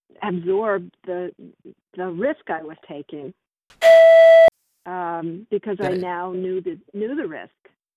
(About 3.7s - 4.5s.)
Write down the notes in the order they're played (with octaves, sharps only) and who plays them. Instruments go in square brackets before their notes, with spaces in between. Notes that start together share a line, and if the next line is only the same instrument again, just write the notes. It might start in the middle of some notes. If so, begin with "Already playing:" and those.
[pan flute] E5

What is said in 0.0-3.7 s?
absorb the the risk I was taking